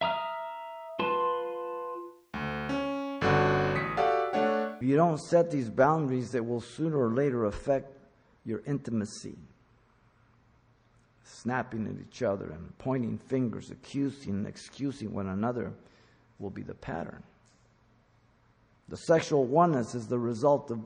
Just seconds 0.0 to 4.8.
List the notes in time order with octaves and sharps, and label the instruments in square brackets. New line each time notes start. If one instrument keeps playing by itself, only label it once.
[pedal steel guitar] E5 A#5 D#6 F6
F4 B4 A5 C6
[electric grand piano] D2
C#4
G1 D3 C#4 D4 F#4 F#5
A1 D#6 B6 C#7
F#4 G4 A4 D5 F5 F#5
A3 D4 C#5 F#5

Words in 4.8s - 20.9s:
you don't set these boundaries, it will sooner or later affect your intimacy. Snapping at each other and pointing fingers, accusing and excusing one another will be the pattern. The sexual oneness is the result of